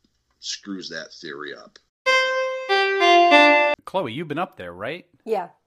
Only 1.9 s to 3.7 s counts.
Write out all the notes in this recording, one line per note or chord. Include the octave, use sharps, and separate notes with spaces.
C5
G4
F4
D4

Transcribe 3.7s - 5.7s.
Chloe, you've been up there, right? Yeah.